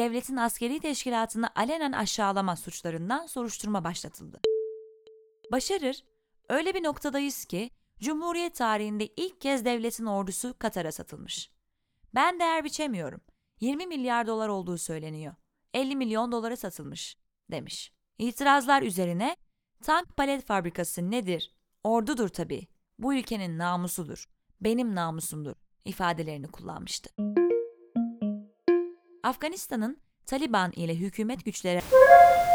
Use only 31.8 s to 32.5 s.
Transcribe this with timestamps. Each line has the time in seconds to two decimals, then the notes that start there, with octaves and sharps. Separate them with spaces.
31.92 C5
32.00 C#5
32.08 F5